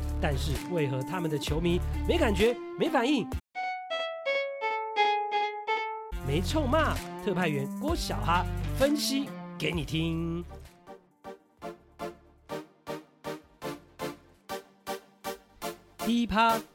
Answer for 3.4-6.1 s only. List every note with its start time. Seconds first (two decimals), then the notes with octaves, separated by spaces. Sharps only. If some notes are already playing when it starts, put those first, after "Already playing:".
3.55 F#5
3.91 E5
4.26 C#5
4.62 A4
4.97 G#4
5.32 G#4
5.68 A4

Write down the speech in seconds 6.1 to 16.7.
没臭骂？特派员郭小哈分析给你听。第一趴。